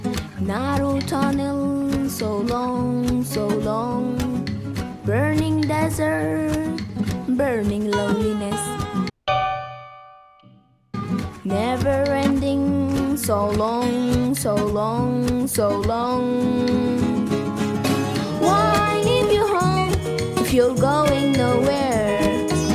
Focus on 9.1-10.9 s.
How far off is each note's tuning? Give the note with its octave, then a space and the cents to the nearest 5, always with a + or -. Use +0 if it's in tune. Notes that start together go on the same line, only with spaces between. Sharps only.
D5 +0 F#5 +40 D#6 -20